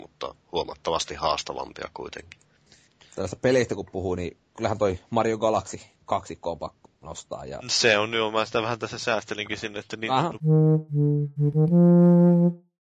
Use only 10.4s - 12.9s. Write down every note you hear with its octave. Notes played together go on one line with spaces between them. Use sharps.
D#3
D3
D3
D#3
F3